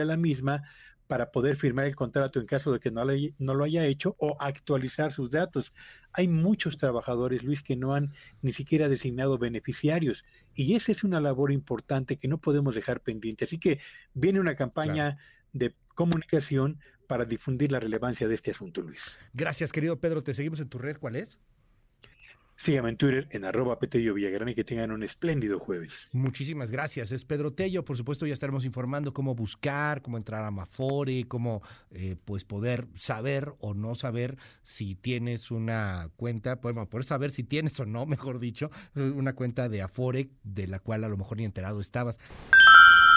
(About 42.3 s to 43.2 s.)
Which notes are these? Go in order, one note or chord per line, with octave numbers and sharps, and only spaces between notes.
G6
G7
E6
F6